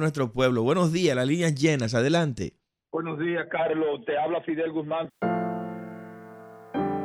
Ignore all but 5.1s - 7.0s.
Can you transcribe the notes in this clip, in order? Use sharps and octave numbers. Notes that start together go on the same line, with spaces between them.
A2 F3 A3 F5
F2 D3 G3 G5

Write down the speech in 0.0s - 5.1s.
nuestro pueblo. Buenos días, las líneas llenas. Adelante. Buenos días, Carlos. Te habla Fidel Guzmán,